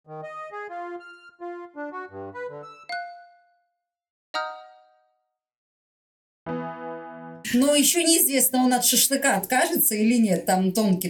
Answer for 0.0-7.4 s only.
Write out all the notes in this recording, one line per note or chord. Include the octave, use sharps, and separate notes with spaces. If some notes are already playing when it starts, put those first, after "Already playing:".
D#3
D#5
G#4
F4
F6
F4
D4
F#4
G2
B4
D3
E6
F5 F#6
D#5 F#5 A#5 D#6 F6 G6
E3 B3